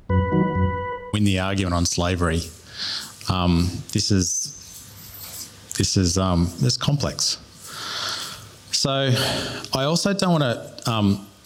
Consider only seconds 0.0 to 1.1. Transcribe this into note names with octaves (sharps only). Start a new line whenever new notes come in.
F#2 B4
D#3 F#3
F#2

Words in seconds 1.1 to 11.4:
win the argument on slavery. Um, this is this is um, this complex. So I also don't want to um,